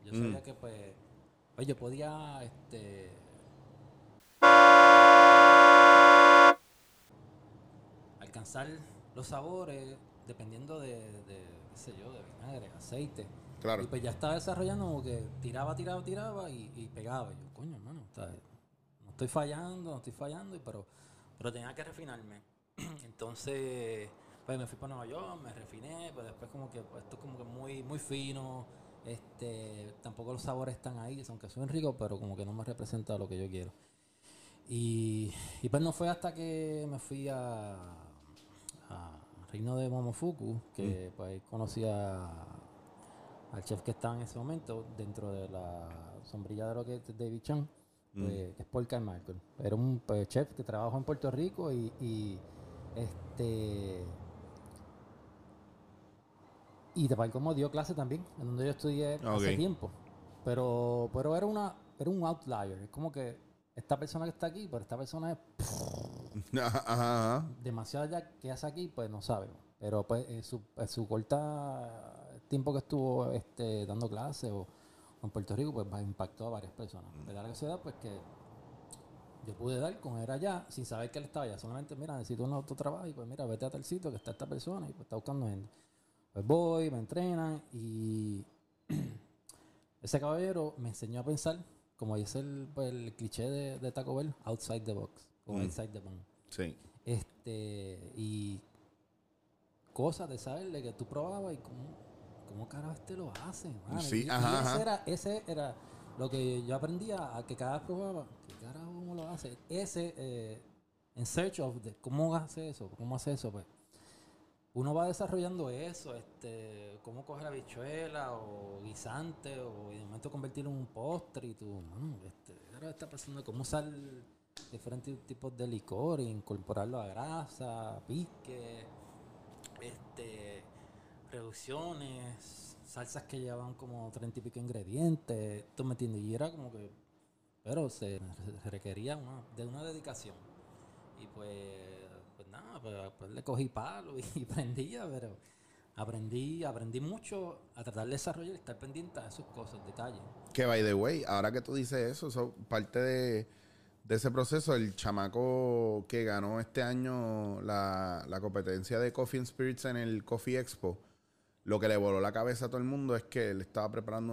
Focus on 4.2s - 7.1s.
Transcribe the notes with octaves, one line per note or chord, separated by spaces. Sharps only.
D4 F4 B4 C#5 F5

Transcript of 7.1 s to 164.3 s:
alcanzar los sabores dependiendo de, de, qué sé yo, de vinagre, aceite. Claro. Y pues ya estaba desarrollando como que tiraba, tiraba, tiraba y, y pegaba. Y yo, coño, hermano, no estoy fallando, no estoy fallando, y pero, pero tenía que refinarme. Entonces, pues me fui para Nueva York, me refiné, pues después como que pues, esto es como que muy, muy fino. Este, tampoco los sabores están ahí, aunque son ricos, pero como que no me representa lo que yo quiero. Y, y pues no fue hasta que me fui a, a Reino de Momofuku que pues ahí conocí a, al chef que estaba en ese momento dentro de la sombrilla de lo que es David Chan, pues, que es Paul Carmichael. Era un pues, chef que trabajó en Puerto Rico y, y, este y de Paul como dio clase también, en donde yo estudié hace tiempo. Pero, pero era una, era un outlier. Es como que esta persona que está aquí, pero esta persona es Ajá, ajá, ajá. demasiado ya que hace aquí, pues no sabemos. Pero pues en su, en su corta tiempo que estuvo este, dando clases o, o en Puerto Rico, pues impactó a varias personas. De la ciudad, pues que yo pude dar con él allá sin saber que él estaba allá. Solamente, mira, necesito un autotrabajo y pues mira, vete a tal sitio que está esta persona y pues está buscando gente. Pues voy, me entrenan y ese caballero me enseñó a pensar, como dice el, pues, el cliché de, de Taco Bell, outside the box, o inside the bone. Sí. Este, y cosas de saber de que tú probabas y cómo, cómo carajo este lo hace, mano. Sí, y, ese, ajá. Era, ese era lo que yo aprendía a que cada vez probaba, ¿qué carajo cómo lo hace? Ese, eh, en search of, cómo hace eso, cómo hace eso, pues. Uno va desarrollando eso, este, cómo coger la bichuela o guisante o de momento convertirlo en un postre y tú, mano, este, ahora está pasando cómo usar diferentes tipos de licor e incorporarlo a grasa, pique, este, reducciones, salsas que llevan como treinta y pico ingredientes, ¿tú me entiendes? Y era como que, pero se, requería una, de una dedicación. Y pues, pues nada, pues, pues le cogí palo y, prendía, pero aprendí, aprendí mucho a tratar de desarrollar y estar pendiente a esas cosas, detalles. Que by the way, ahora que tú dices eso, eso parte de, de ese proceso, el chamaco que ganó este año la, la competencia de Coffee and Spirits en el Coffee Expo, lo que le voló la cabeza a todo el mundo es que él estaba preparando